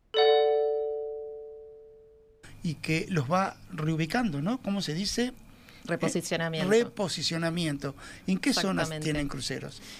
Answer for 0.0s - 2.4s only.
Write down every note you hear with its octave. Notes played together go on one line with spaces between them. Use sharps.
A4 D5 F#5